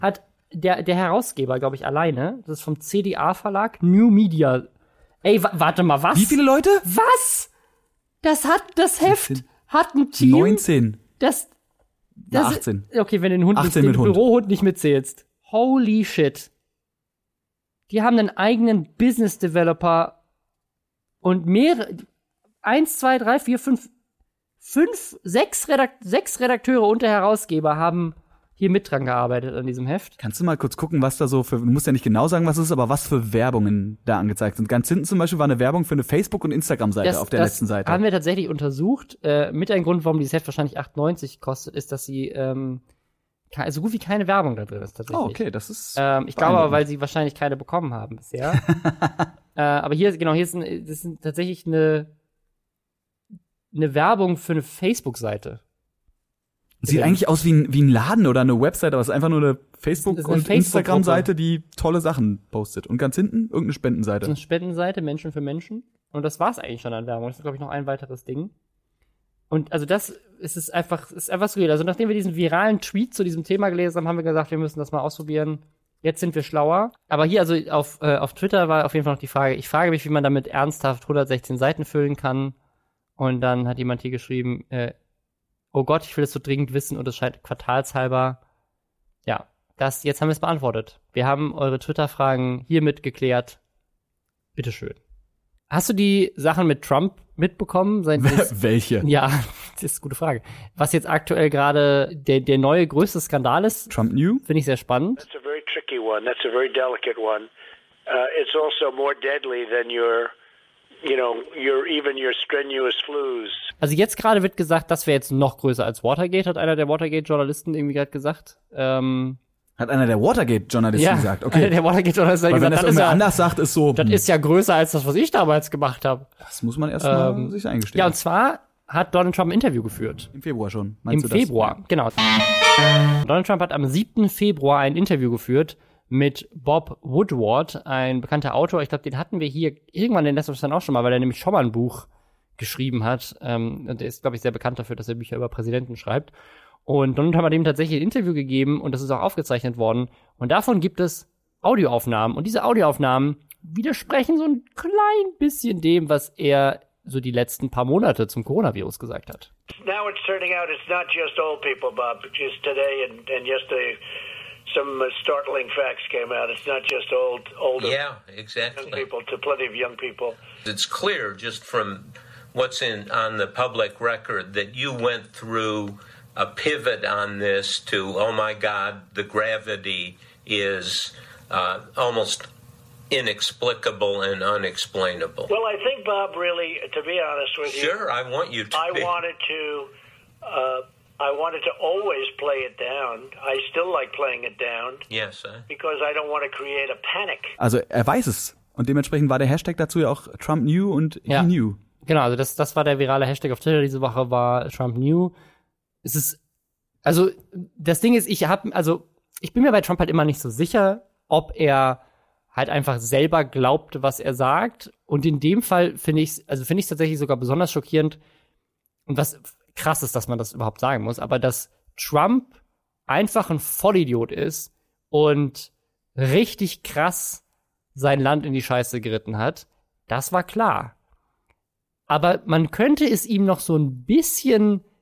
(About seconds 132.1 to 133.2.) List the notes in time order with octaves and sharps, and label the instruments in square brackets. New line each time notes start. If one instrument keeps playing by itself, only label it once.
[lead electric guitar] A2 A3
D#5
[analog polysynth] A4 A#4 D6
D3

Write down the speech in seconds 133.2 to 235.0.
Donald Trump hat am 7. Februar ein Interview geführt mit Bob Woodward, ein bekannter Autor. Ich glaube, den hatten wir hier irgendwann in letzter Zeit auch schon mal, weil er nämlich schon mal ein Buch geschrieben hat. Ähm, und der ist, glaube ich, sehr bekannt dafür, dass er Bücher über Präsidenten schreibt. Und Donald Trump hat ihm tatsächlich ein Interview gegeben und das ist auch aufgezeichnet worden. Und davon gibt es Audioaufnahmen. Und diese Audioaufnahmen widersprechen so ein klein bisschen dem, was er so die letzten paar Monate zum Coronavirus gesagt hat. Now it's turning out it's not just old people, Bob. Just today and, and yesterday, some uh, startling facts came out. It's not just old, older Yeah, young exactly. people. To plenty of young people. It's clear just from what's in on the public record that you went through a pivot on this to oh my God, the gravity is uh, almost inexplicable and unexplainable. Well, I think Bob really, to be honest with you, Sure, I want you to. I be. wanted to. Uh, I wanted to always play it down. I still like playing it down Yes, I. because I don't want to create a panic. Also er weiß es. Und dementsprechend war der Hashtag dazu ja auch Trump New und Ja. He Knew. Genau, also das, das war der virale Hashtag auf Twitter diese Woche, war Trump New. Es ist, also das Ding ist, ich habe, also ich bin mir bei Trump halt immer nicht so sicher, ob er halt einfach selber glaubt, was er sagt. Und in dem Fall finde ich, also finde ich tatsächlich sogar besonders schockierend. Und was krass ist, dass man das überhaupt sagen muss, aber dass Trump einfach ein Vollidiot ist und richtig krass sein Land in die Scheiße geritten hat, das war klar. Aber man könnte es ihm noch so ein bisschen